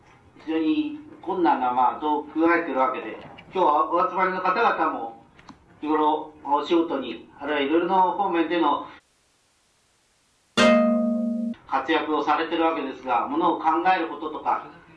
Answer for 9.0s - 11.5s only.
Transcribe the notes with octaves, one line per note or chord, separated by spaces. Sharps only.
G#3 A#3 C5 D#5 F5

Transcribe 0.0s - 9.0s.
非常に困難な、まあ、度を加えているわけで、今日はお集まりの方々も、日頃、お仕事に、あるいはいろいろな方面での